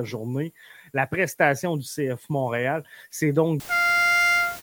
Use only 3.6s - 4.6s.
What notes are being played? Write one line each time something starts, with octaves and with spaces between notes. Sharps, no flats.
F5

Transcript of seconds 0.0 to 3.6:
journée la prestation du CF Montréal. C'est donc